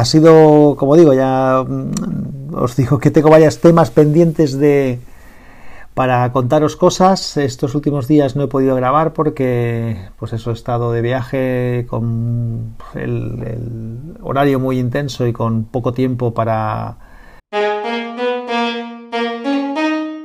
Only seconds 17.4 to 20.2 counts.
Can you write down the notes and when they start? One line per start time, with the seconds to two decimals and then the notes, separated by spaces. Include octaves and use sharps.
17.53 G#3
17.84 A#3
18.17 B3
18.48 A#3
19.12 A#3
19.44 C#4
19.76 D#4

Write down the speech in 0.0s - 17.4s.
sido, como digo, ya mm, os digo que tengo varios temas pendientes de para contaros cosas. Estos últimos días no he podido grabar porque, pues eso, he estado de viaje con el, horario muy intenso y con poco tiempo para,